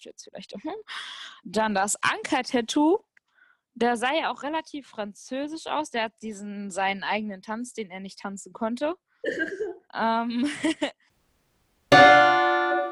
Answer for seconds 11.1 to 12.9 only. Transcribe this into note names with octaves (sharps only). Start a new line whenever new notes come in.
D4 F4 F#5